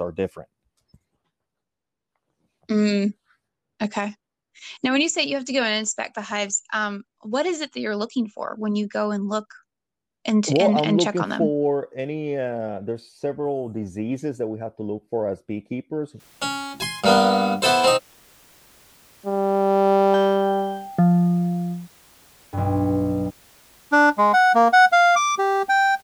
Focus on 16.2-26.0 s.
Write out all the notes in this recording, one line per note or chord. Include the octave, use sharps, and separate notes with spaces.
C#4
G#5 C6
G2 A#3 B3
B3 E4 A4 C5
C4 D#4
G3
G5
F3
B1 G2
D4
G#3
F#5
A#3
F#5
F5
D6
G4
G5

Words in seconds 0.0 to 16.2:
are different. Mm, okay. Now, when you say you have to go and inspect the hives, um, what is it that you're looking for when you go and look and, well, and, and check on them? For any, uh, there's several diseases that we have to look for as beekeepers.